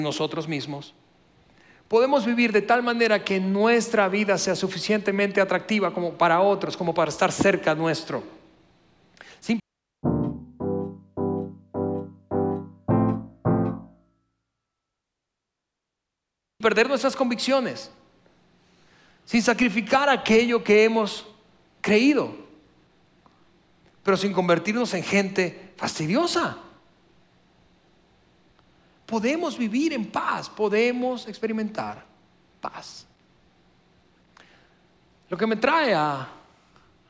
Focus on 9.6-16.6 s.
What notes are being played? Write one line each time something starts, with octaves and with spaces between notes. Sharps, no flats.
E1 D#2 D3 F3 A#3
G2 E3 G3 B3
G2 E3 G3 B3
G2 E3 G3 B3
G2 E3 G3 B3
A1 A2 F3 A3 C4
A1 A2 F3 A3 C4